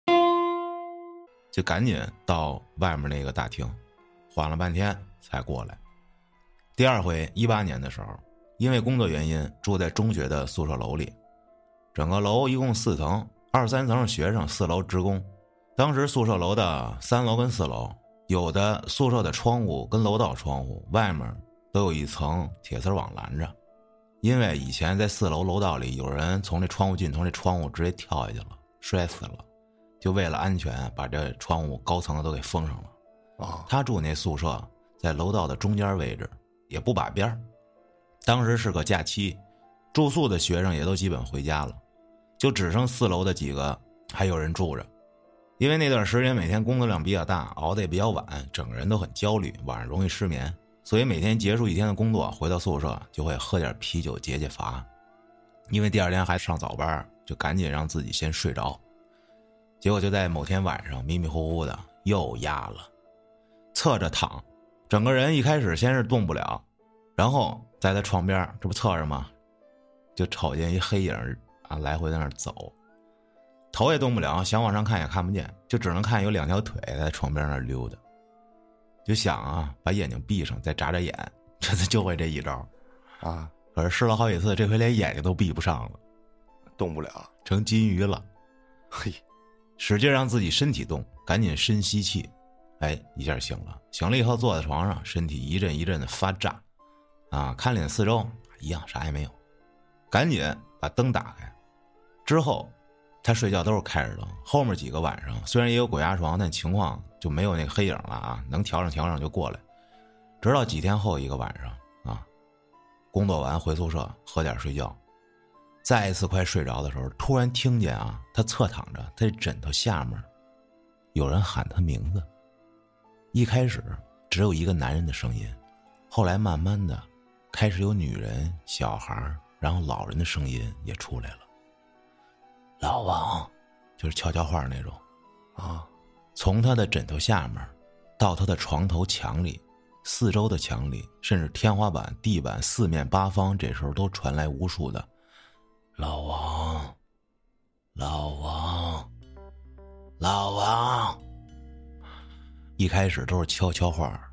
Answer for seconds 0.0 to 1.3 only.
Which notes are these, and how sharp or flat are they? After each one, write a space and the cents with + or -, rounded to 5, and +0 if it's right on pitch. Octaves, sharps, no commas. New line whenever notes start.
F4 -15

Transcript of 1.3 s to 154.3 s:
就赶紧到外面那个大厅，缓了半天才过来。第二回一八年的时候，因为工作原因住在中学的宿舍楼里，整个楼一共四层，二三层是学生，四楼职工。当时宿舍楼的三楼跟四楼，有的宿舍的窗户跟楼道窗户外面都有一层铁丝网拦着。因为以前在四楼楼道里，有人从这窗户进，从这窗户直接跳下去了，摔死了。就为了安全，把这窗户高层的都给封上了。啊，他住那宿舍在楼道的中间位置，也不把边当时是个假期，住宿的学生也都基本回家了，就只剩四楼的几个还有人住着。因为那段时间每天工作量比较大，熬得也比较晚，整个人都很焦虑，晚上容易失眠。所以每天结束一天的工作，回到宿舍就会喝点啤酒解解乏，因为第二天还上早班，就赶紧让自己先睡着。结果就在某天晚上，迷迷糊糊的又压了，侧着躺，整个人一开始先是动不了，然后在他床边，这不侧着吗？就瞅见一黑影啊，来回在那走，头也动不了，想往上看也看不见，就只能看有两条腿在床边那溜达。就想啊，把眼睛闭上，再眨眨眼，这次就会这一招，啊，可是试了好几次，这回连眼睛都闭不上了，动不了。成金鱼了。嘿，使劲让自己身体动，赶紧深吸气，哎，一下醒了。醒了以后坐在床上，身体一阵一阵的发炸，啊，看脸四周一样啥也没有，赶紧把灯打开。之后，他睡觉都是开着灯。后面几个晚上虽然也有鬼压床，但情况就没有那个黑影了啊，能调整调整就过来。直到几天后一个晚上啊，工作完回宿舍喝点睡觉，再一次快睡着的时候，突然听见啊，他侧躺着，他这枕头下面有人喊他名字。一开始只有一个男人的声音，后来慢慢的开始有女人、小孩然后老人的声音也出来了。老王，就是悄悄话那种，啊，从他的枕头下面，到他的床头墙里，四周的墙里，甚至天花板、地板四面八方，这时候都传来无数的“老王，老王，老王”。一开始都是悄悄话，